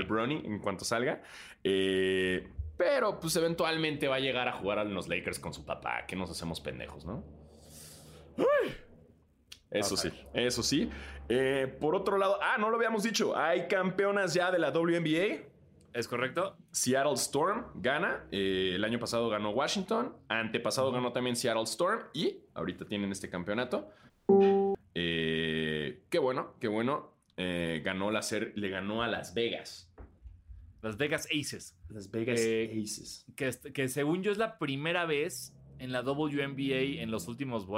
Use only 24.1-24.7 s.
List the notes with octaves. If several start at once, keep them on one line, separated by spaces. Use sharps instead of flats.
G3